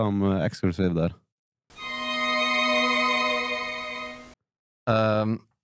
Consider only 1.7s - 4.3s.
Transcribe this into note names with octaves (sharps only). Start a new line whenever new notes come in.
B3 D#5 C6 D#6 C#7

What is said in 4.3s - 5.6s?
Ehm,